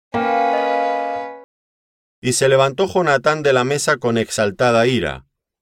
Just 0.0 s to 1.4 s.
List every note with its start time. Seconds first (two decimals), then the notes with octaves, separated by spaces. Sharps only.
0.14 A#3 C#4 B4 F5 G5
0.53 D#5 F5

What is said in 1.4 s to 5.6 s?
Y se levantó Jonatán de la mesa con exaltada ira,